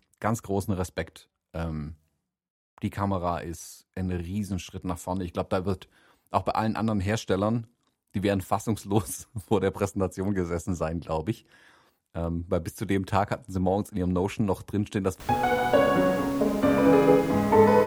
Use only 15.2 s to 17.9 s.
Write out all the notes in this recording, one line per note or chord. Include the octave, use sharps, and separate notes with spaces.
B2 G#5
F#5
B3
F#5
C#2 C#5
F#3
C#3
G#3
C#2 D5
B4
E3
G#4
E3 G#4
G#2
G#2 A4
B4